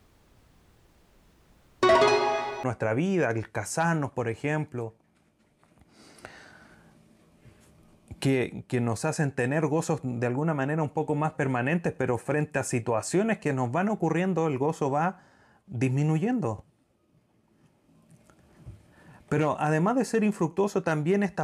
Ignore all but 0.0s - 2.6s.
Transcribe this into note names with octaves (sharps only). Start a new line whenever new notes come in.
F#4
E5
A#5
G#4
G#5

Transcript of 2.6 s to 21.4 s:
nuestra vida, el casarnos por ejemplo. Que, nos hacen tener gozos de alguna manera un poco más permanentes, pero frente a situaciones que nos van ocurriendo, el gozo va disminuyendo. Pero además de ser infructuoso, también esta